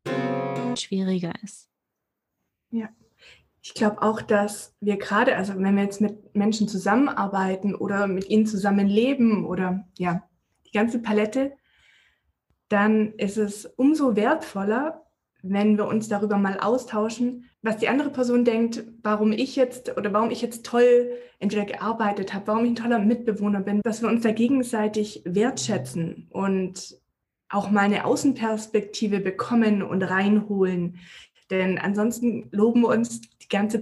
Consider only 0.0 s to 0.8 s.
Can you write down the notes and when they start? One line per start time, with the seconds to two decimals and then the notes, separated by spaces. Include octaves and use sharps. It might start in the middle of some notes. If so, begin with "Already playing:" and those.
0.06 C#3 F#3 B3 C4
0.56 B3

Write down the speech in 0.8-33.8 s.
schwieriger ist. Ja. Ich glaube auch, dass wir gerade, also wenn wir jetzt mit Menschen zusammenarbeiten oder mit ihnen zusammen leben oder ja, die ganze Palette, dann ist es umso wertvoller, wenn wir uns darüber mal austauschen, was die andere Person denkt, warum ich jetzt oder warum ich jetzt toll entweder gearbeitet habe, warum ich ein toller Mitbewohner bin, dass wir uns da gegenseitig wertschätzen und auch mal eine Außenperspektive bekommen und reinholen. Denn ansonsten loben wir uns die ganze